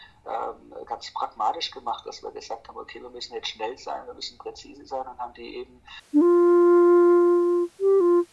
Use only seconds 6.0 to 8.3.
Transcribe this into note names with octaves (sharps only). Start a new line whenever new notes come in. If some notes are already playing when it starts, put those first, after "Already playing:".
D4
F4
G4
F4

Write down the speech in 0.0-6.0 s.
ähm, ganz pragmatisch gemacht, dass wir gesagt haben, okay, wir müssen jetzt schnell sein, wir müssen präzise sein und haben die eben